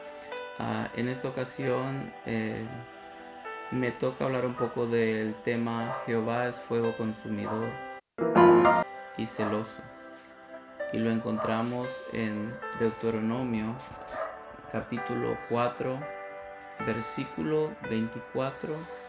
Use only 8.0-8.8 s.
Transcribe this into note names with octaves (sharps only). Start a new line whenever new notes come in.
E3 A#3
G#1 F2 F4 B5
D#5 F5 A#5 C6 D6 F6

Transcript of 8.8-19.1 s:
y celoso y lo encontramos en Deuteronomio capítulo 4 versículo 24